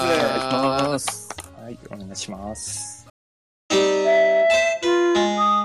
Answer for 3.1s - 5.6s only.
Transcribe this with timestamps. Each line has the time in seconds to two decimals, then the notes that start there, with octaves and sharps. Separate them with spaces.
3.70 G3 C4 D#4
4.05 E5
4.50 C5 A5
4.83 F4 B4
5.15 G#3
5.38 D#6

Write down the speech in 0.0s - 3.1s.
お願いします。はい、お願いします。